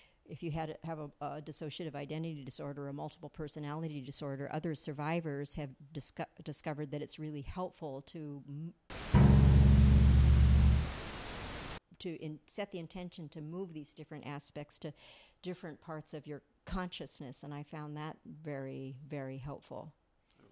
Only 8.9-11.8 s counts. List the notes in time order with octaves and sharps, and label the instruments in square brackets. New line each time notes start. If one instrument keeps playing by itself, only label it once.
[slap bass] D#1 C#2 F#3 G#3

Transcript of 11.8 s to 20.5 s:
to in, set the intention to move these different aspects to different parts of your consciousness, and I found that very very helpful.